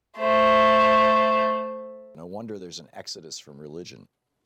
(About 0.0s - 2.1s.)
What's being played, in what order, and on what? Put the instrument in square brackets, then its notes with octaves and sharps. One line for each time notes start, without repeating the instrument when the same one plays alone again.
[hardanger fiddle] A3 C5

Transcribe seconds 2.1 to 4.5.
No wonder there's an exodus from religion.